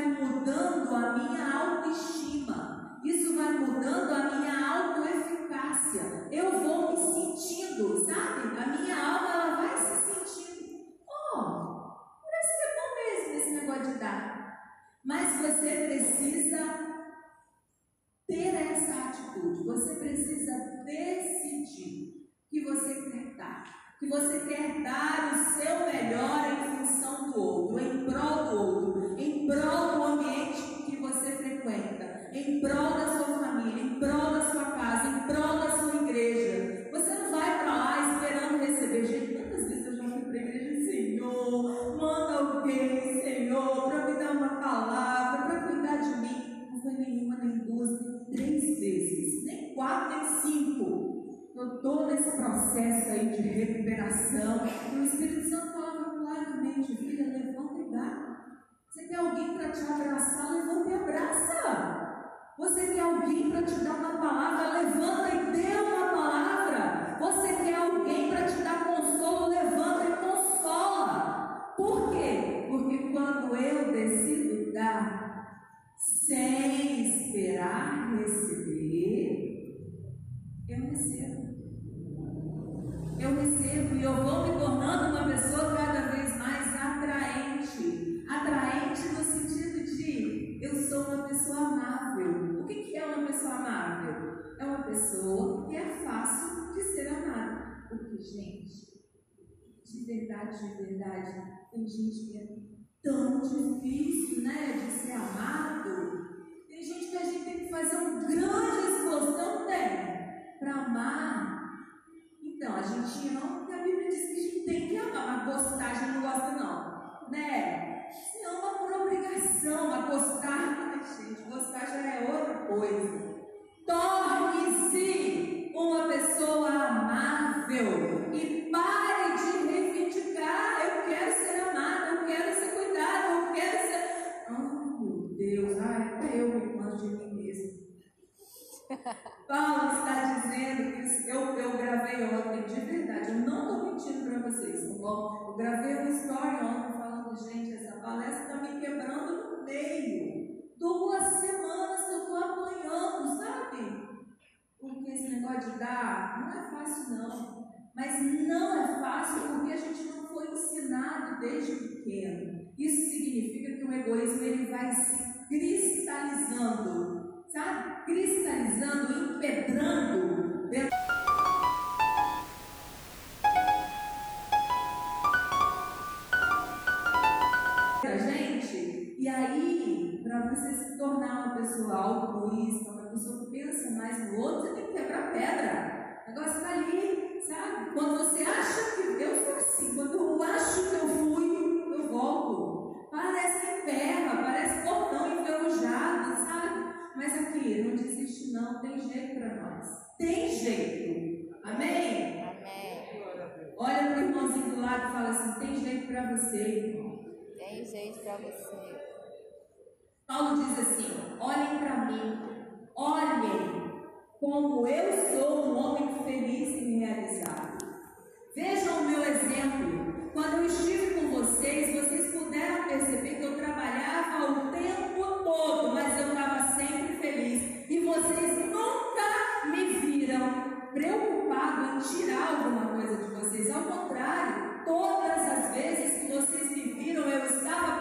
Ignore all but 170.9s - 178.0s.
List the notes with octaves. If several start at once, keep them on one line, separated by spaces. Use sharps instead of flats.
F#5
F6
D6
D6
C#6
B5
A5
G#5
G#5
F#5
G#5
G#5
B5
D6
F#6
C#6
D6
F#6
F6
D6
F#6
F6
B5
A5
B5
F#6
F#6
F#6